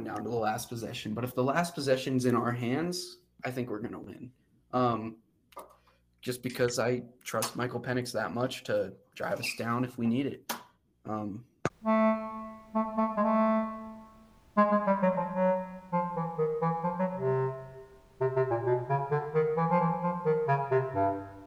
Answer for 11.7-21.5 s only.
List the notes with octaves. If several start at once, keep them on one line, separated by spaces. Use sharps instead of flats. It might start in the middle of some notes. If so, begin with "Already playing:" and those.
A3
A3
A3
G#3
A3
G#3
G#3
G3
F#3
F3
F#3
F3
E3
D#3
E3
F3
F#3
C3
C3
C3
A#2
B2
C#3
D3
D#3
E3
F3
E3
F3
D#3
C#3
C3
G2